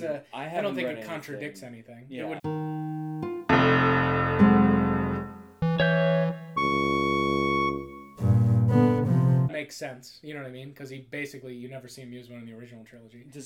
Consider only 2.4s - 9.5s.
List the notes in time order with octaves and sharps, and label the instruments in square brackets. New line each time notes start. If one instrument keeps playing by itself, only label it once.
[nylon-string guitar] D#3
F4
[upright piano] F1 F2 [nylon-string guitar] E5
[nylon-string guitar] F#3 G#3 C4
[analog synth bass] E3
[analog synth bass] E3 [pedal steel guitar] C#5 E5 G6
[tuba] C#2 [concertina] C#6
[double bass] G2 A#2
D3 B3
C3 F3